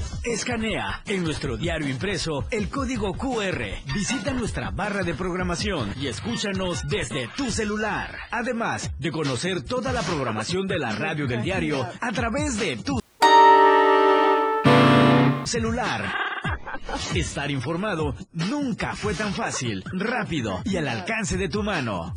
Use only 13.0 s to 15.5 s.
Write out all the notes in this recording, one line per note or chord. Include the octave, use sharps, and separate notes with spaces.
D4 D#4 G4 A4 A#5
C#3 A3 B3 D4 F4 B4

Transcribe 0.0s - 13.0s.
Escanea en nuestro diario impreso el código QR. Visita nuestra barra de programación y escúchanos desde tu celular. Además de conocer toda la programación de la radio del diario a través de tu